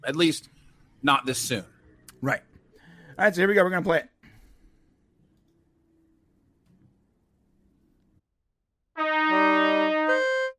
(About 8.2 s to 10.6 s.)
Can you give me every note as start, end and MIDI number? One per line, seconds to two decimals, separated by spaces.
8.99 10.15 63
9.30 9.86 55
10.08 10.46 72